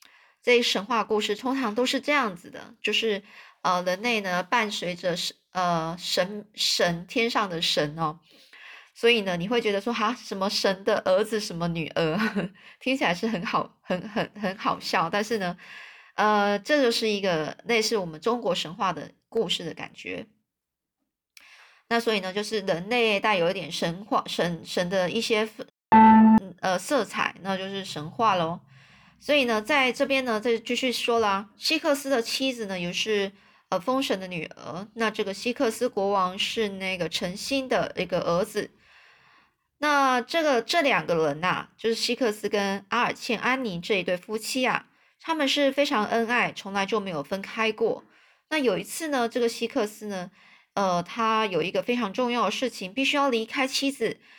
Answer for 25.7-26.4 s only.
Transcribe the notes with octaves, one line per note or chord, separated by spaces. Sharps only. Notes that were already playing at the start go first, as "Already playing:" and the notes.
A3 A5